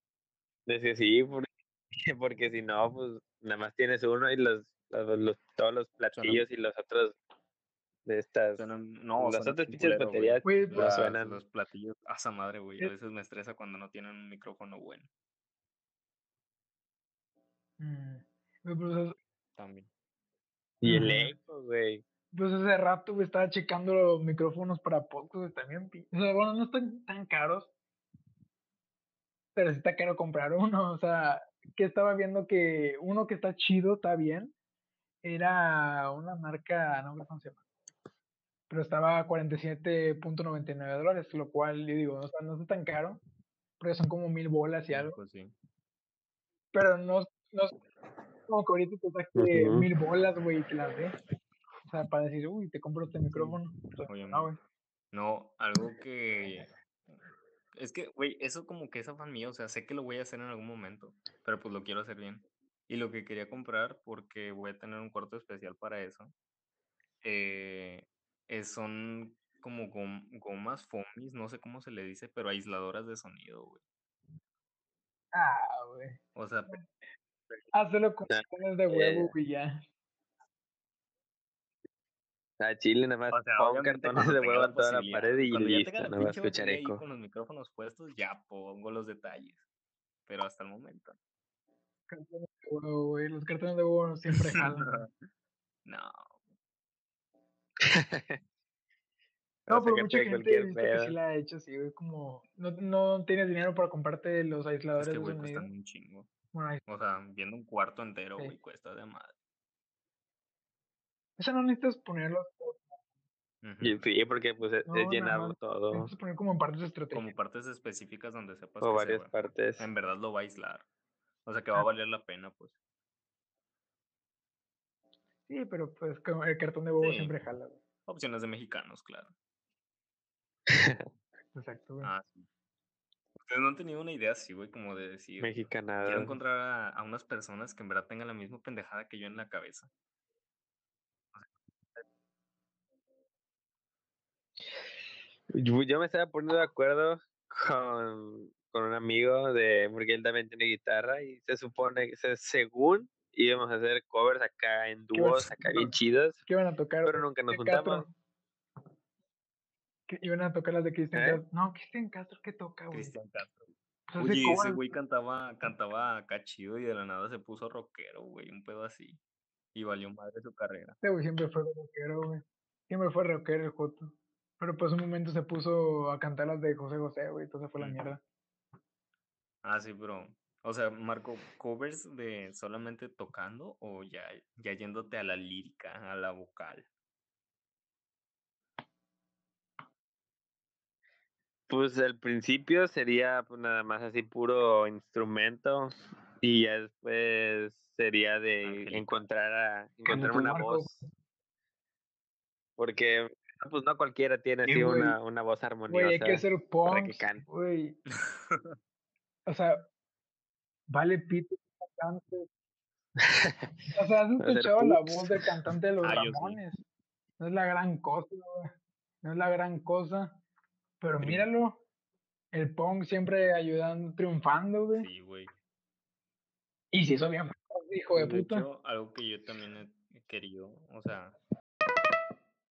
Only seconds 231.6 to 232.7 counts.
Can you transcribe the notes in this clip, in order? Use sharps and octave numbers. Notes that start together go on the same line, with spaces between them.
D#5
B4
E5
D#5
E5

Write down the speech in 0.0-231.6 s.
Decía sí, porque, porque si no, pues nada más tienes uno y los, los, los- todos los platillos y los otros de estas. Suenan- no, las suenan otras pinches baterías no pues, Las- suenan. los platillos, a esa madre, güey. A Es- veces me estresa cuando no tienen un micrófono bueno. Mm. Pues, También. Y el eco, güey. Pues hace rato güey, estaba checando los micrófonos para podcast güey, también. O sea, bueno, no están tan caros. Pero sí está caro comprar uno. O sea, que estaba viendo que uno que está chido, está bien. Era una marca, no me cómo se llama. Pero estaba a 47.99 dólares, lo cual yo digo, o sea, no está tan caro. Porque son como mil bolas y algo. Pues sí. Pero no, no es como que ahorita te saque Ujú. mil bolas, güey, y te las dé. O sea, para decir, uy, te compro este micrófono. Obviamente. no, güey. No, algo que. Es que, güey, eso como que es afán mío, o sea, sé que lo voy a hacer en algún momento, pero pues lo quiero hacer bien. Y lo que quería comprar, porque voy a tener un cuarto especial para eso, eh, es- son como gom- gomas foamies, no sé cómo se le dice, pero aisladores de sonido, güey. Ah, güey. O sea, Hazlo con Ah, cartones de huevo, eh. güey, ya. A Chile nada más O sea, pon cartones de huevo en toda la pared y cuando ya listo, tenga la no va a pinche escuchar eco. con los micrófonos puestos, ya pongo los detalles. Pero hasta el momento. Cartones de huevo, güey. Los cartones de huevo siempre jalan. No, No, pero mucha gente que sí la ha hecho así, güey. Como, no, no tienes dinero para comprarte los es aisladores que, de güey, cuestan un chingo. Bueno, O sea, viendo un cuarto entero, Sí. güey, cuesta de madre. eso no necesitas ponerlos. Ujú. Y Sí, porque pues es, No, es llenarlo todo. Necesitas poner como en partes estratégicas. Como partes específicas donde sepas O que varias va- partes. en verdad lo va a aislar. O sea, que va a Ah. valer la pena, pues. Sí, pero pues como el cartón de huevo Sí. siempre jala, güey. Opciones de mexicanos, claro. Exacto, güey. Ah, sí. Ustedes no han tenido una idea así, güey, como de decir, Mexicanada. quiero encontrar a, a unas personas que en verdad tengan la misma pendejada que yo en la cabeza. Yo, yo me estaba poniendo de acuerdo con, con un amigo de porque él también tiene guitarra y se supone que se- según íbamos a hacer covers acá en ¿Qué vas a dúos acá bien chidos, ¿Qué iban a tocar? pero nunca nos ¿Qué juntamos. ¿Qué iban a tocar las de Cristian ¿Eh? Castro? No, Cristian Castro, ¿qué toca, güey? Cristian Castro. Pues Oye, ese güey cantaba, cantaba acá chido y de la nada se puso rockero, güey, un pedo así. Y valió madre su carrera. Este güey siempre fue rockero, güey. Siempre fue rockero el Joto. Pero pues un momento se puso a cantar las de José José, güey. Entonces fue la mierda. Ah, sí, pero, o sea, Marco, ¿covers de solamente tocando o ya, ya yéndote a la lírica, a la vocal? Pues al principio sería pues, nada más así puro instrumento y ya después sería de encontrar a Como encontrar tú, una Marco. voz porque pues no cualquiera tiene Sí, así una, una voz Güey, hay armoniosa. que güey. O sea, vale pito que cante. O sea, has escuchado la voz del cantante de los sí. Ramones. No es la gran cosa, güey. No es la gran cosa. Pero míralo. El punk siempre ayudando, triunfando, güey. Sí, güey. Y se hizo bien, hijo de De puta. hecho, algo que yo también he querido, o sea,